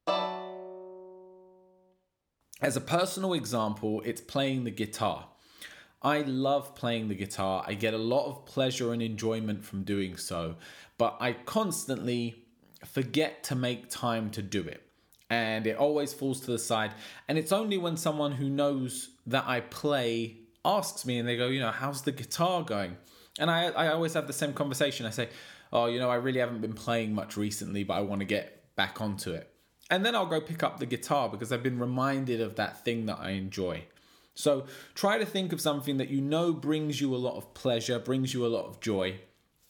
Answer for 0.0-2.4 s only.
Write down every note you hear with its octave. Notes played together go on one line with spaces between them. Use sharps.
F#3 D5 E5 A5 B5